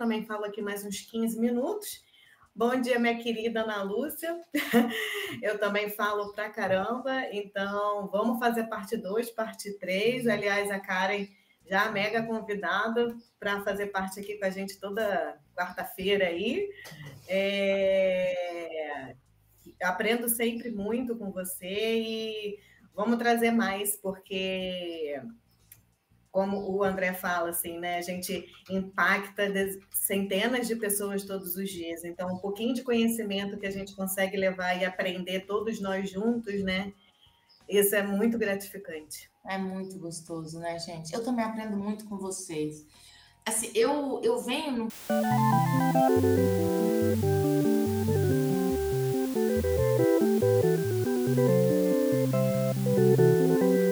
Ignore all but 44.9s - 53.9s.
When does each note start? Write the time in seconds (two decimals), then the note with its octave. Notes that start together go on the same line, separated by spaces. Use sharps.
45.10 A3 D5 F#5
45.23 F#5 A5
45.30 C3 B5
45.38 A5 C6
45.52 E3 G5 B5
45.66 A5 C6
45.73 C4
45.80 G5 B5
45.95 C4 E5 G5
46.09 F#4 A4
46.16 G2
46.23 F#4 A4
46.37 F#3 G4 B4
46.58 E4
46.80 A3
47.01 G2
47.23 D3 G4
47.44 D4
47.65 A3 G4
47.86 G2
48.08 D3 A4
48.15 G4
48.23 F#4
48.29 C4 G4
48.50 F#3
48.72 D2
48.92 C3
49.14 C4
49.35 A3 F#4 A4
49.49 G4 B4
49.56 E2
49.64 G4 B4
49.77 B2 A4 C5
49.99 E4 G4 B4
50.21 A3 G4
50.42 A2 G4 B4
50.63 E3 F#4 A4
50.78 G4
50.84 A2
50.91 F#4
51.05 B3 G4
51.16 F#4
51.27 C3 G4
51.37 G4 B4
51.48 F#3 A4 C5
51.70 D4
51.91 C4
52.12 C3
52.33 G3 C5 E5
52.54 C3
52.76 G3
52.86 B4
52.97 C3 F#4 A4
53.18 E3 F#4 A4
53.40 C4
53.50 A4
53.61 F#3 G4 B4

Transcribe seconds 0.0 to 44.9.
também falo aqui mais uns 15 minutos. Bom dia, minha querida Ana Lúcia. Eu também falo pra caramba, então vamos fazer parte 2, parte 3. Aliás, a Karen já mega convidada para fazer parte aqui com a gente toda quarta-feira aí. É... Aprendo sempre muito com você e vamos trazer mais, porque como o André fala, assim, né? A gente impacta centenas de pessoas todos os dias. Então, um pouquinho de conhecimento que a gente consegue levar e aprender todos nós juntos, né? Isso é muito gratificante. É muito gostoso, né, gente? Eu também aprendo muito com vocês. Assim, eu, eu venho num